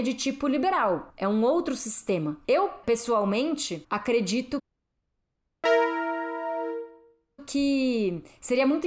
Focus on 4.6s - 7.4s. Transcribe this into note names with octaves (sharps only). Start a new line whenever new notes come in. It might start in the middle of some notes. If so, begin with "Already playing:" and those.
E4 A#4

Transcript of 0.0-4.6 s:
de tipo liberal liberal, é um outro sistema. Eu, pessoalmente, acredito